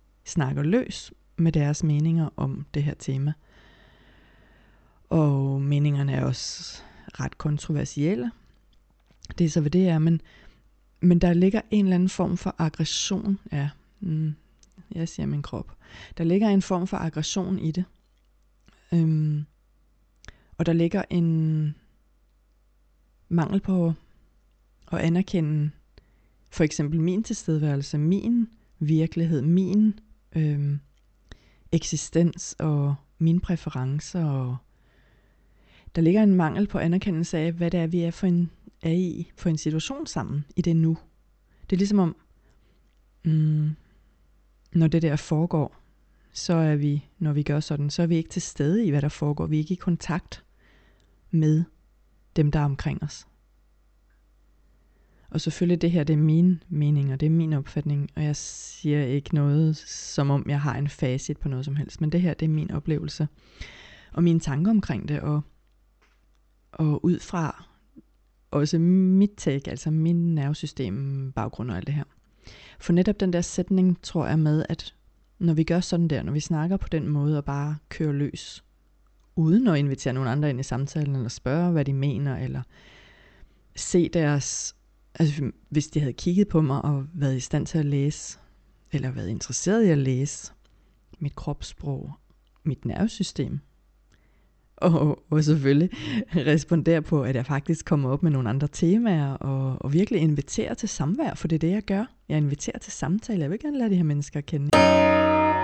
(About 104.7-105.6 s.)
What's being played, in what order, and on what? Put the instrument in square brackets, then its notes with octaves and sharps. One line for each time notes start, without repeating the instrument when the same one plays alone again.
[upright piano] F#2 [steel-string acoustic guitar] D#4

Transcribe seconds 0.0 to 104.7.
snakker løs med deres meninger om det her tema. Og meningerne er også ret kontroversielle. Det er så, hvad det er, men, men der ligger en eller anden form for aggression, ja, mm, jeg siger min krop. Der ligger en form for aggression i det. Øhm, og der ligger en mangel på at anerkende for eksempel min tilstedeværelse, min virkelighed, min øhm, eksistens og mine præferencer. Og der ligger en mangel på anerkendelse af, hvad det er, vi er, for en, er i for en situation sammen i det nu. Det er ligesom om, mm, når det der foregår, så er vi, når vi gør sådan, så er vi ikke til stede i, hvad der foregår. Vi er ikke i kontakt med dem, der er omkring os. Og selvfølgelig det her, det er min mening, og det er min opfatning, og jeg siger ikke noget, som om jeg har en facit på noget som helst, men det her, det er min oplevelse, og mine tanker omkring det, og, og ud fra også mit take, altså min nervesystem, baggrund og alt det her. For netop den der sætning, tror jeg med, at når vi gør sådan der, når vi snakker på den måde og bare kører løs, uden at invitere nogen andre ind i samtalen, eller spørge, hvad de mener, eller se deres, altså hvis de havde kigget på mig og været i stand til at læse, eller været interesseret i at læse mit kropssprog, mit nervesystem, og, og selvfølgelig respondere på, at jeg faktisk kommer op med nogle andre temaer, og, og virkelig invitere til samvær, for det er det, jeg gør. Jeg inviterer til samtale. Jeg vil gerne lade de her mennesker kende.